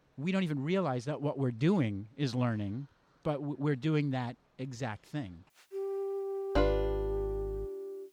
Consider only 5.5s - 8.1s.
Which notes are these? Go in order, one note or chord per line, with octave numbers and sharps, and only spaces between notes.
G4
G#1 D4 F4 B4